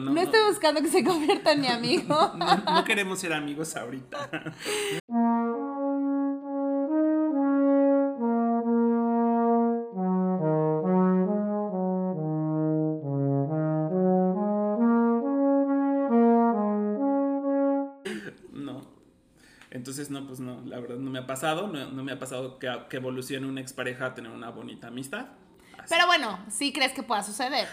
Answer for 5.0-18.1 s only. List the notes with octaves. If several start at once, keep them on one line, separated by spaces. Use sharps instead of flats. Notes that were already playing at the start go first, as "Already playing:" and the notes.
A#3
C#4
C#4
D#4
C#4
A#3
A#3
F#3
D#3
F#3
G#3
F#3
D#3
C#3
D#3
F#3
G#3
A#3
C#4
C#4
A#3
G#3
C#4
C#4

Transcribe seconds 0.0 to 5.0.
No, No, no, estoy buscando que se convierta en mi amigo. no, no queremos ser amigos ahorita.